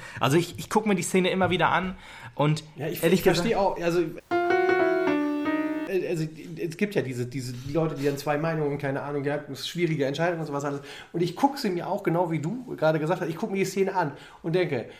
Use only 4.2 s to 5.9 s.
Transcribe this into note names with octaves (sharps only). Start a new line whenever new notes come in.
F4
F#4
F#4
E4
D4
D#4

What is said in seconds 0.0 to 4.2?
Also ich, ich gucke mir die Szene immer wieder an und ja, ich, ehrlich ich verstehe auch, also,